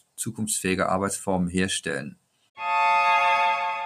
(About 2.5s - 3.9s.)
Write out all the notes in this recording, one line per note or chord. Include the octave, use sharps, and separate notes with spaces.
C#5 F5 G#5 A5 C#6 D#6